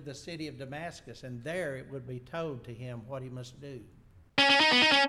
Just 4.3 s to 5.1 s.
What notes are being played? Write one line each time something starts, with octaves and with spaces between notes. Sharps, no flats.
C#4
C#4
D#4
B3
D#4
C#4